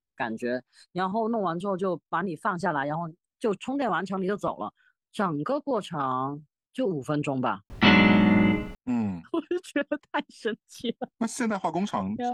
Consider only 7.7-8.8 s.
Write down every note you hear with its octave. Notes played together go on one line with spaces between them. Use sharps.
G#2 B2 F#3 G#3 D4